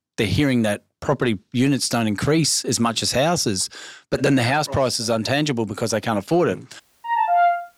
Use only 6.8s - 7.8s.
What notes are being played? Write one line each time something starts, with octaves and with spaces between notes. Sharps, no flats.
A#5
A5
F5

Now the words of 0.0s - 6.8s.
they're hearing that property units don't increase as much as houses, but then the house price is untangible because they can't afford it.